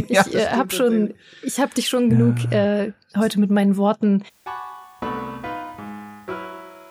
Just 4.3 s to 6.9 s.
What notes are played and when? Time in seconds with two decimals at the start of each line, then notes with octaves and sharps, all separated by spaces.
4.46 F#5 G#5 A5 B5 C#6 D6
5.02 C2 A3 B3 D4 B5 C#6
5.44 D#4 F4 B4
5.78 G#2
6.28 F#3 E4 B4 F6